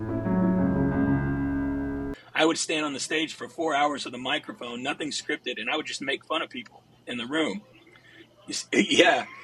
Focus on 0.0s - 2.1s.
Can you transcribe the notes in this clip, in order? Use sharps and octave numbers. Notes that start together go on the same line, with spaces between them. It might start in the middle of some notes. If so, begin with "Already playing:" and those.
Already playing: A2
E4
F#3
E4
C#2
C#3
C#2
C#3